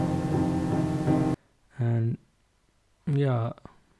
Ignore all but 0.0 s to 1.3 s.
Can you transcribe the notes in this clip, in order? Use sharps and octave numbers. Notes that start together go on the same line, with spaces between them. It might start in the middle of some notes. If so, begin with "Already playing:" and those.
Already playing: F#1 F2 C3 D#3
F#1 F2 C3 D#3
F#1 F2 C3 D#3
F#1 F2 C3 D#3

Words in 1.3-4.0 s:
and yeah